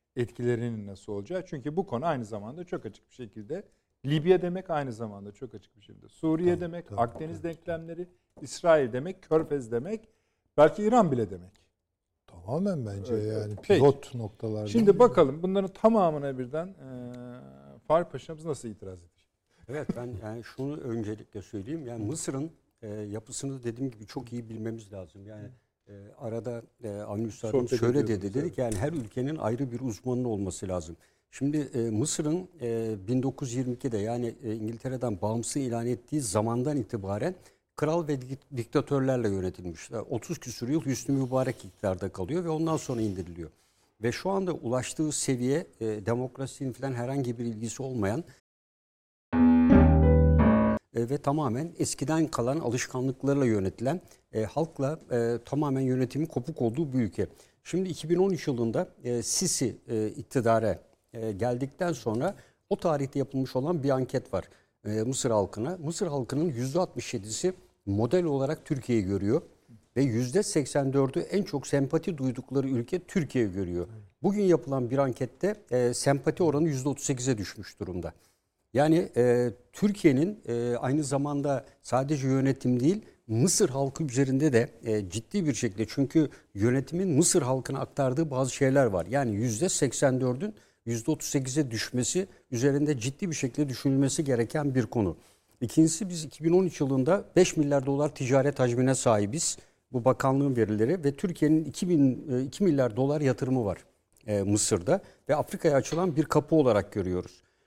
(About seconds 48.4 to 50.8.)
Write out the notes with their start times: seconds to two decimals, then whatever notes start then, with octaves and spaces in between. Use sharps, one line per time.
49.33 E2
49.70 D#2 G3 C#4
50.03 B4
50.39 A1 D2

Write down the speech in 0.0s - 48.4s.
etkilerinin nasıl olacağı. Çünkü bu konu aynı zamanda çok açık bir şekilde Libya demek aynı zamanda çok açık bir şekilde. Suriye demek, tabii, Akdeniz denklemleri, İsrail demek, Körfez demek, belki İran bile demek. tamamen bence Evet, yani peki. pivot noktalarda. Şimdi bakalım bunların tamamına birden e, Fahri Paşa'mız nasıl itiraz edecek? Evet ben yani şunu öncelikle söyleyeyim. Yani Mısır'ın e, yapısını dediğim gibi çok iyi bilmemiz lazım. Yani e, arada e, Avni şöyle dedi. Dedik yani her ülkenin ayrı bir uzmanının olması lazım. Şimdi e, Mısır'ın e, 1922'de yani e, İngiltere'den bağımsız ilan ettiği zamandan itibaren kral ve dik- diktatörlerle yönetilmiş. E, 30 küsur yıl Hüsnü Mübarek iktidarda kalıyor ve ondan sonra indiriliyor. Ve şu anda ulaştığı seviye e, demokrasinin falan herhangi bir ilgisi olmayan